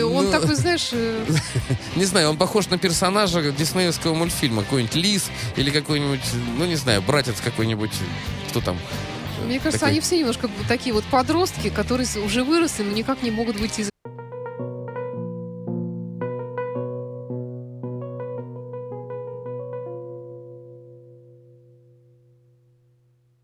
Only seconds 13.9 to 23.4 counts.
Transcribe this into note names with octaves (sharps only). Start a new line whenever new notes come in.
B2 A#4
A#4
B4
A#4
B2 C#5
A#4
B4
A#2 F3
A#2 F3
B2 B4
A#4
B4
B2 C#5
B2
B2 B4
C#5
B4
B2 A#4
B4
B4
B2 G#4
B4
A#4
B2 B4
C#5
B4
F4